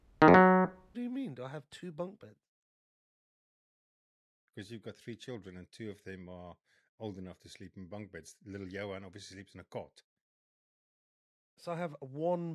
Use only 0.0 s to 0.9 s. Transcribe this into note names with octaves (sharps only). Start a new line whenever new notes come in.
D#3
F2
F#3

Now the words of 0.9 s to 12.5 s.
do you mean? Do I have two bunk beds? because you've got three children and two of them are old enough to sleep in bunk beds. Little Johan obviously sleeps in a cot. So I have one